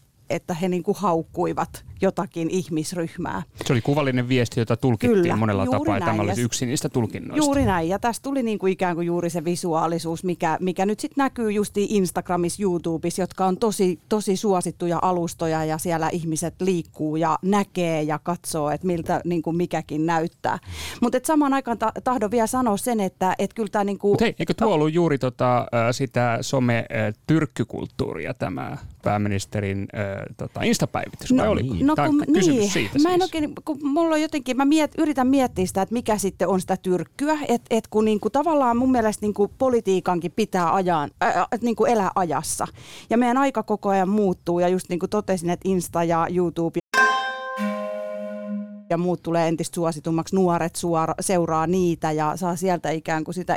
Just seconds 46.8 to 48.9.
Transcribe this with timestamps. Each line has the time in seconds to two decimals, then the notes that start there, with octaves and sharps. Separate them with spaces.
46.94 C5 G5
47.58 G#3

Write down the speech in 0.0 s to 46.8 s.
että he niin kuin haukkuivat jotakin ihmisryhmää. Se oli kuvallinen viesti, jota tulkittiin Kyllä, monella tapaa, ja tämä olisi yksi niistä tulkinnoista. Juuri näin, ja tästä tuli niin kuin ikään kuin juuri se visuaalisuus, mikä, mikä nyt sitten näkyy justi Instagramissa, YouTubessa, jotka on tosi, tosi suosittuja alustoja, ja siellä ihmiset liikkuu ja näkee ja katsoo, että miltä niin kuin mikäkin näyttää. Mutta samaan aikaan ta- tahdon vielä sanoa sen, että et kyllä tämä... Niin kuin... hei, eikö tuo ollut juuri tota, sitä some-tyrkkykulttuuria tämä pääministerin äh, tota, instapäivitys, no, oli? Niin. No kun, niin, siitä mä en siis. oikein, kun mulla on jotenkin, mä miet, yritän miettiä sitä, että mikä sitten on sitä tyrkkyä, että et kun niinku, tavallaan mun mielestä niinku, politiikankin pitää ajan, äh, niinku elää ajassa. Ja meidän aika koko ajan muuttuu ja just niin kuin totesin, että Insta ja YouTube